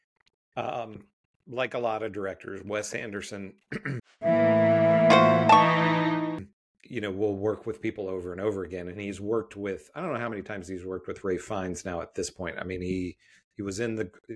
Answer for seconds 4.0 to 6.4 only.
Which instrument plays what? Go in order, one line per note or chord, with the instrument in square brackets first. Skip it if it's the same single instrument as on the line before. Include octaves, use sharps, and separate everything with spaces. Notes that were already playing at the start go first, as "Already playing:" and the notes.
[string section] A2 E3 A#3 [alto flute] E5
[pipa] F4 F#4 C5
[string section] E3 D#4 [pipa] A5 C#6